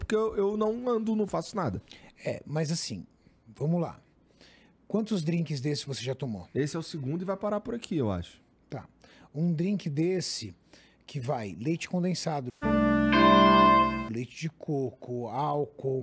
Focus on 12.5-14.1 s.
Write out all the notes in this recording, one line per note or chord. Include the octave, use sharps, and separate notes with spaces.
C2 A3 D4
G3 E4 C5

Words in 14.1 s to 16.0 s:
leite de coco, álcool,